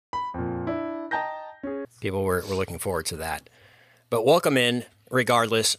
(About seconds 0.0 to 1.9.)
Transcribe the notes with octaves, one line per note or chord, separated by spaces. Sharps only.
B5
F2 A#2
D4 E4
D#5 G5 A5 A#5 G6 A#6
C#4 G#4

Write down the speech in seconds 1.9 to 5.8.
people were, were looking forward to that. But welcome in, regardless.